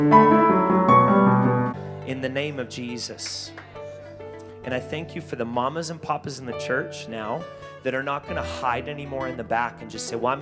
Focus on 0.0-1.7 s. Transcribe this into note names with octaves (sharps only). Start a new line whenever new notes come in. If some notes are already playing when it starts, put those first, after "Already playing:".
Already playing: D3
A3 B5
E4
F#3
F#3
B2 C#6
G3
B2
B2